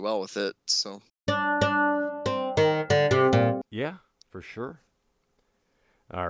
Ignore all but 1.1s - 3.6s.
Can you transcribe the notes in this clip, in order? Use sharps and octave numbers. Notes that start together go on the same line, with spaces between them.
D4
D4
C4
D#3
D3
C3
A#2